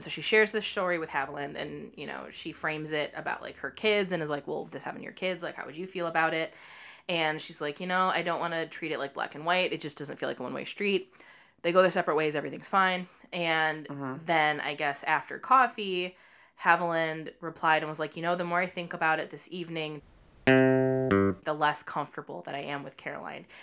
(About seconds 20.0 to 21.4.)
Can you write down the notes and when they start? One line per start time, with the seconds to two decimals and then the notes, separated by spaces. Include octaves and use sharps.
20.47 C3
21.11 G2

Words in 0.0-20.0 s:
So she shares this story with Haviland and, you know, she frames it about like her kids and is like, well, if this happened to your kids, like, how would you feel about it? And she's like, you know, I don't want to treat it like black and white. It just doesn't feel like a one way street. They go their separate ways, everything's fine. And mm-hmm. then I guess after coffee, Haviland replied and was like, you know, the more I think about it this evening,